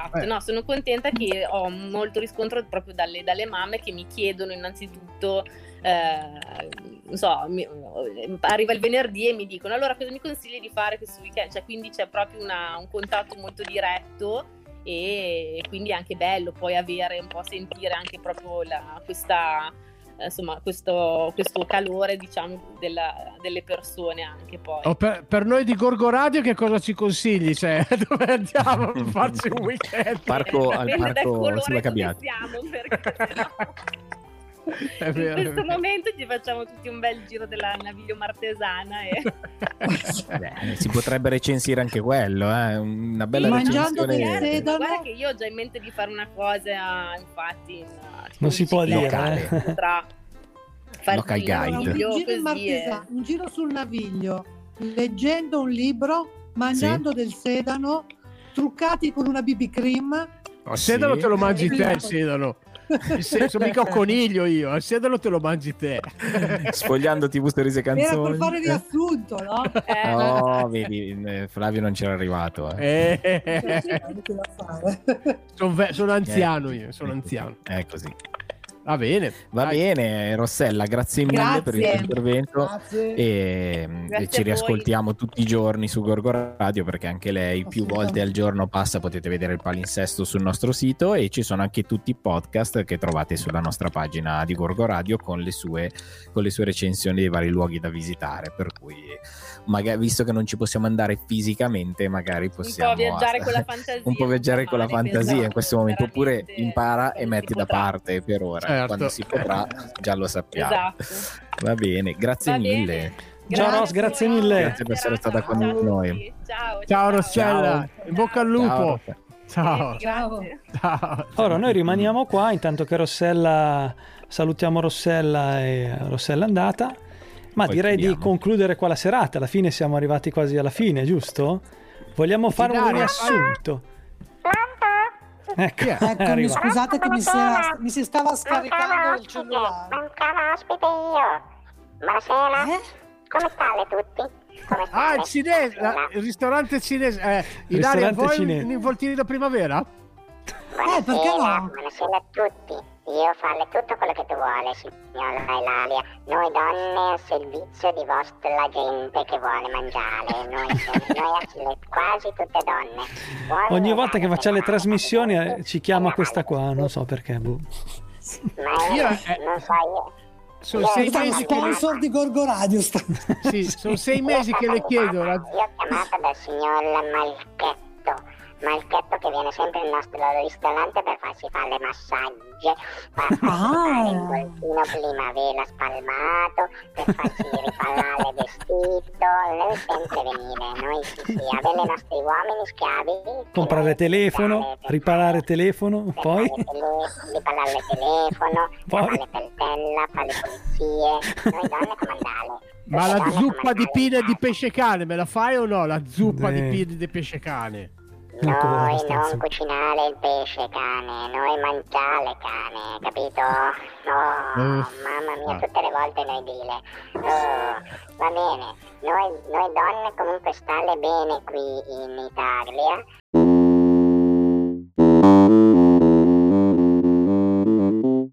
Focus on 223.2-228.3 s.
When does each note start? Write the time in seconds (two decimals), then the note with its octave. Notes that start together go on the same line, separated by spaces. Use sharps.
223.34 E2
223.45 F2
224.98 E2
225.23 G2
225.48 A2
225.74 F2
226.00 E2
226.25 F2
226.51 G2
226.73 E2
226.77 F2
227.02 F2
227.27 G2
227.65 A2
227.79 G2
227.91 A2
228.03 C3